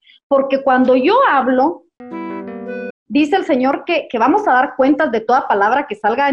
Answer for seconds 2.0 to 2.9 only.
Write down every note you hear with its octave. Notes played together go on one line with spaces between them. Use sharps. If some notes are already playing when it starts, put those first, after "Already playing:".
Already playing: B3
G3 E4
G3
A#3
B4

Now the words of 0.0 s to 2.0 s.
porque cuando yo hablo,